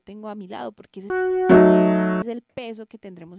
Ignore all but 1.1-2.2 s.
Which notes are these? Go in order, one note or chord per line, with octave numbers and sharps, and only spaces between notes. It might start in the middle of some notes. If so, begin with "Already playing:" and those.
Already playing: F#4
F#3 A3 D#4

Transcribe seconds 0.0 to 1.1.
tengo a mi lado, porque ese